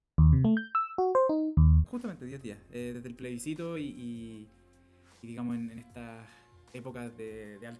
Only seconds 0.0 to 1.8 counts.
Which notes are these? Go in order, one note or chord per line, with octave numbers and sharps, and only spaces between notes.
D#2
C3
A3
G6
E6
F#4
C5
D#4
D#2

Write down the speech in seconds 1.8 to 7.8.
justamente 10 días, desde el plebiscito y, y, digamos en, en estas épocas de,